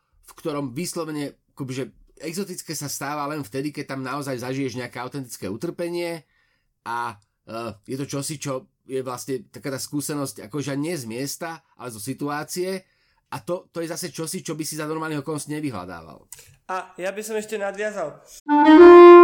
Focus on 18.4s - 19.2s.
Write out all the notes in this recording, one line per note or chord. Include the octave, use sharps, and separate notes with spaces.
D4
D#4
F4